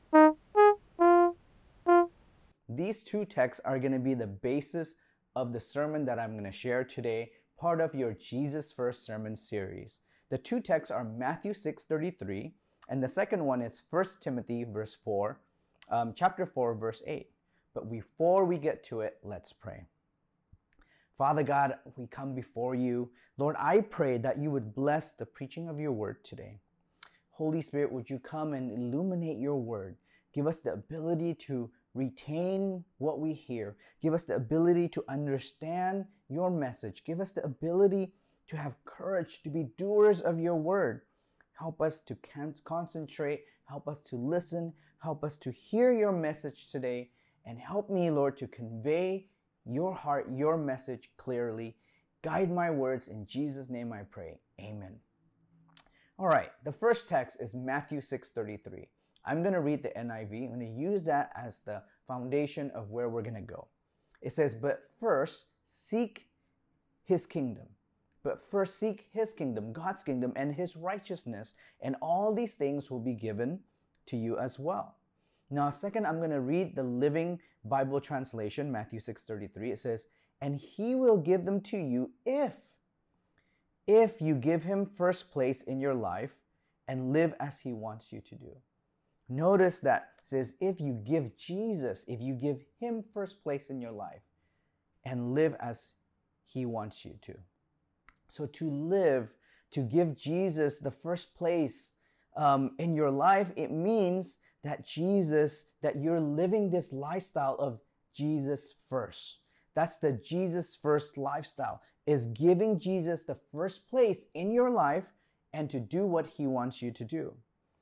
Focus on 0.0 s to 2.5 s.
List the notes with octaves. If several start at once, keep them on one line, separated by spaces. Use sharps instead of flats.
D#4
G#4
F4
F4